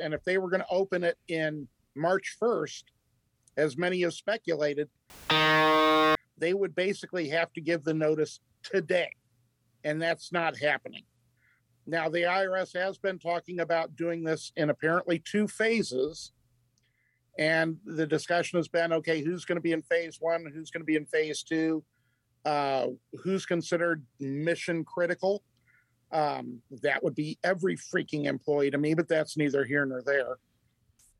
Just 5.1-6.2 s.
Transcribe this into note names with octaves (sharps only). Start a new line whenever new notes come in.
D#3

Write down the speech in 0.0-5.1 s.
And if they were going to open it in March 1st, as many have speculated,